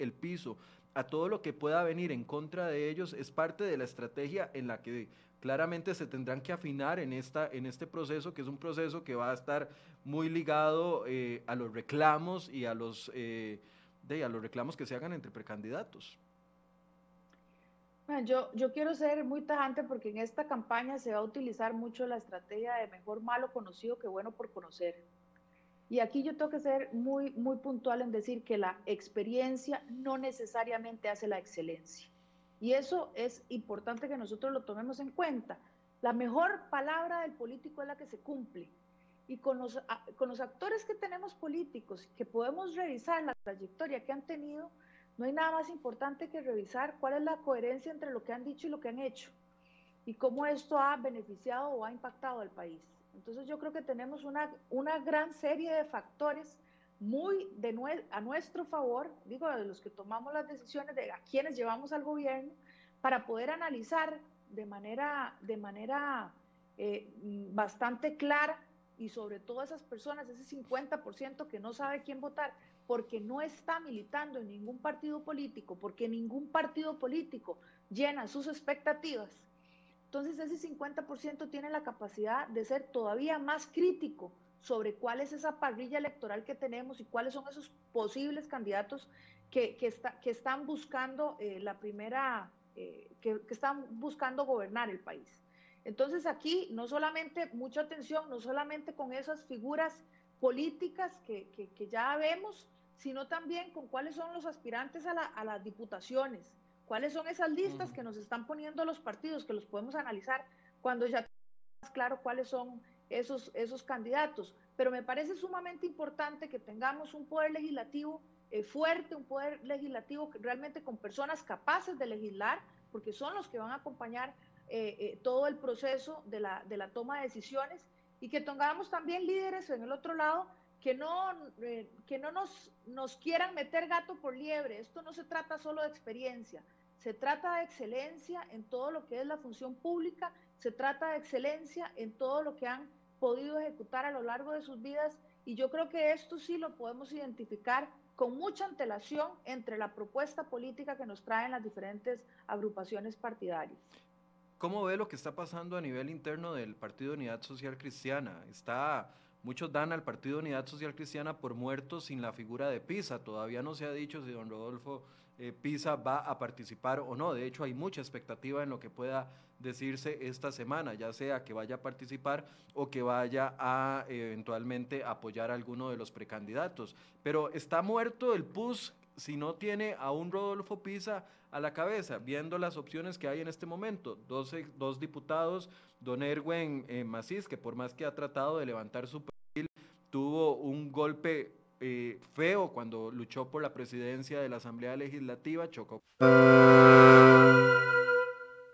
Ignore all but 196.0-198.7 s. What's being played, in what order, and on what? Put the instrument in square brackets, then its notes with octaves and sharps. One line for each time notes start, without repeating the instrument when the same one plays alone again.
[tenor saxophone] C3 [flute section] B4 F6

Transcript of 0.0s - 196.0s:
el piso a todo lo que pueda venir en contra de ellos es parte de la estrategia en la que claramente se tendrán que afinar en, esta, en este proceso, que es un proceso que va a estar muy ligado eh, a los reclamos y a los, eh, de, a los reclamos que se hagan entre precandidatos. Yo, yo quiero ser muy tajante porque en esta campaña se va a utilizar mucho la estrategia de mejor malo conocido que bueno por conocer. Y aquí yo tengo que ser muy, muy puntual en decir que la experiencia no necesariamente hace la excelencia. Y eso es importante que nosotros lo tomemos en cuenta. La mejor palabra del político es la que se cumple. Y con los, con los actores que tenemos políticos, que podemos revisar la trayectoria que han tenido, no hay nada más importante que revisar cuál es la coherencia entre lo que han dicho y lo que han hecho y cómo esto ha beneficiado o ha impactado al país. Entonces yo creo que tenemos una, una gran serie de factores muy de a nuestro favor, digo, de los que tomamos las decisiones, de a quienes llevamos al gobierno, para poder analizar de manera, de manera eh, bastante clara y sobre todo esas personas, ese 50% que no sabe quién votar, porque no está militando en ningún partido político, porque ningún partido político llena sus expectativas, entonces ese 50% tiene la capacidad de ser todavía más crítico sobre cuál es esa parrilla electoral que tenemos y cuáles son esos posibles candidatos que, que, que están buscando eh, la primera, eh, que, que están buscando gobernar el país. Entonces aquí no solamente mucha atención, no solamente con esas figuras políticas que, que, ya vemos, sino también con cuáles son los aspirantes a, las diputaciones, cuáles son esas listas que nos están poniendo los partidos, que los podemos analizar cuando ya más claro cuáles son esos, esos candidatos. Pero me parece sumamente importante que tengamos un poder legislativo eh, fuerte, un poder legislativo realmente con personas capaces de legislar, porque son los que van a acompañar eh, eh, todo el proceso de la, de la toma de decisiones y que tengamos también líderes en el otro lado que no, eh, que no nos, nos quieran meter gato por liebre. Esto no se trata solo de experiencia, se trata de excelencia en todo lo que es la función pública, se trata de excelencia en todo lo que han podido ejecutar a lo largo de sus vidas y yo creo que esto sí lo podemos identificar con mucha antelación entre la propuesta política que nos traen las diferentes agrupaciones partidarias. ¿Cómo ve lo que está pasando a nivel interno del Partido Unidad Social Cristiana? Está Muchos dan al Partido Unidad Social Cristiana por muerto sin la figura de Pisa. Todavía no se ha dicho si don Rodolfo eh, Pisa va a participar o no. De hecho, hay mucha expectativa en lo que pueda decirse esta semana, ya sea que vaya a participar o que vaya a eventualmente apoyar a alguno de los precandidatos. Pero está muerto el PUS si no tiene a un Rodolfo Pisa a la cabeza, viendo las opciones que hay en este momento. Dos, dos diputados, don Erwin eh, Macís, que por más que ha tratado de levantar su tuvo un golpe eh, feo cuando luchó por la presidencia de la Asamblea Legislativa, chocó